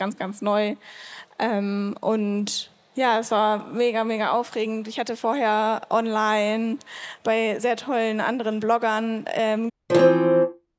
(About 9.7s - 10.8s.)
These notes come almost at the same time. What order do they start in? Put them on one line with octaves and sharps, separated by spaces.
F3 E3 C4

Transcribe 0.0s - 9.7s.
ganz, ganz neu. Ähm, und ja, es war mega, mega aufregend. Ich hatte vorher online bei sehr tollen anderen Bloggern ähm,